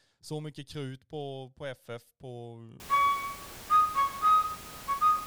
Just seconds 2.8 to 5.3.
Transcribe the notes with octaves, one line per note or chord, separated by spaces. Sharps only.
C#6
D#6
C#6
D#6
C#6
D#6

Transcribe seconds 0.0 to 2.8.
så mycket krut på, på FF på,